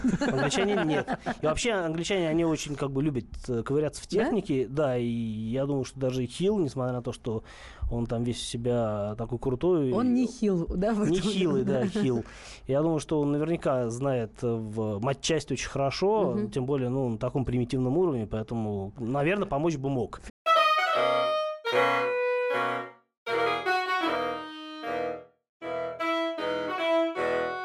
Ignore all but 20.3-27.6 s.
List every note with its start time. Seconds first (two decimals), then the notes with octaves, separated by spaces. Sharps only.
20.46 E5
20.55 D#5
20.78 F#5
20.87 E5
20.94 B2 A#3 C#4 D#5
21.65 A#4
21.71 B2 A#3 C#4 B4
22.50 B2 A#3 C#4
23.27 E2 B2 A#3 A#4
23.40 A#4
23.47 G#4
23.66 F#4
23.86 F#4
24.01 E4
24.05 E2 B2 A#3 D#4
24.83 E2 B2 A#3
25.61 E2 B2 A#3 E4
25.99 E4
26.38 E2 B2 G#3 D#4
26.69 F#4
26.78 E4
27.16 E2 B2 G#3 F#4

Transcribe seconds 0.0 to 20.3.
Англичанин нет. И вообще англичане, они очень как бы любят э, ковыряться в технике, да, и я думаю, что даже Хилл, несмотря на то, что он там весь себя такой крутой... Он не хил, да? в Не хилый, да, хил. Я думаю, что он наверняка знает э, в матчасть очень хорошо, Мгм. тем более, ну, на таком примитивном уровне, поэтому, наверное, помочь бы мог.